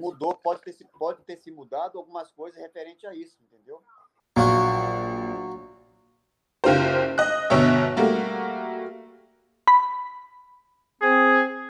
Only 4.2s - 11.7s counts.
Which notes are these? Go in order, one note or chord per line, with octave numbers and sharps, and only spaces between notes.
A#1 F#3 F4 F#4
F#1 F4 G4 C5
D#5 F#6
G1 B2 C#5 E5
G3 A3 A#3 F#4
B5
C4 G#4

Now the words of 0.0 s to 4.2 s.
mudou, pode ter, se, pode ter se mudado algumas coisas referente a isso, entendeu?